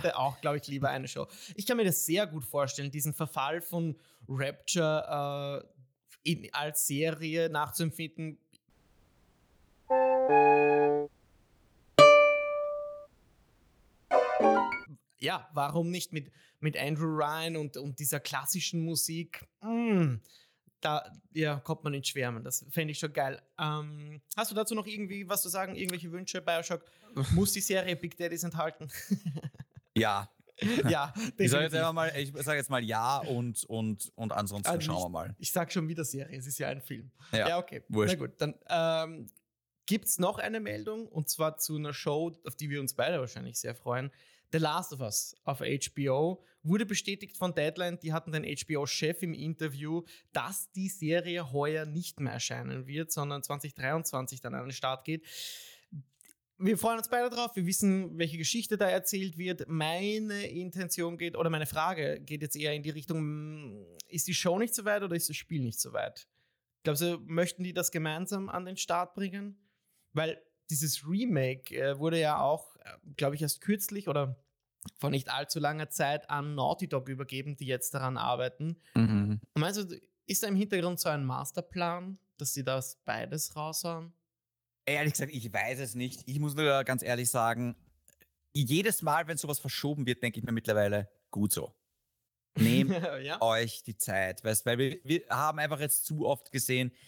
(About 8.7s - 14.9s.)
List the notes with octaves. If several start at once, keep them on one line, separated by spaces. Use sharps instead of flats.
C4 A5
D3 G#5
D5
B4 C5 D5 D#5 F5 F#5
A3 D#4 G4 C#5 G5
A#5 B5 F6
C#7